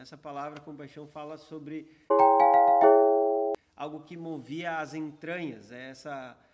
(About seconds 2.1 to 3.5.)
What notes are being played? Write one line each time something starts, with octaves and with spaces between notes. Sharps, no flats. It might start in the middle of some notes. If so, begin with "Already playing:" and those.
Already playing: E4 G#4 C#5 G#5 C6
G5 A#5
F5 G#5
F5
F5
E4 G#4 C#5 E5 G5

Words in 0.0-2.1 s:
Essa palavra compaixão fala sobre